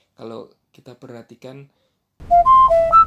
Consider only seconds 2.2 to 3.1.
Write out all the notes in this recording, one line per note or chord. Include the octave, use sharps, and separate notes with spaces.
F5
C6
E5
E6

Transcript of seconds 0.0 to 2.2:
kalau kita perhatikan